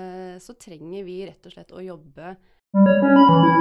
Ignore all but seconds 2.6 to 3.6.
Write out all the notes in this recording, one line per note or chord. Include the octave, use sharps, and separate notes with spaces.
G3
C#5
C#4
B5
E3
E4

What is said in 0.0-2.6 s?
så trenger vi rett og slett å jobbe